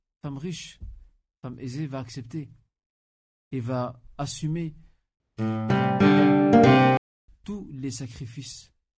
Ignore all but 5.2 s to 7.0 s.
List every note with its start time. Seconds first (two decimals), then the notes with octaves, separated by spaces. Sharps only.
5.39 A2
5.69 C3 G3
6.00 D3 G3
6.53 A#3
6.63 C3 C4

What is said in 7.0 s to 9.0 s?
tous les sacrifices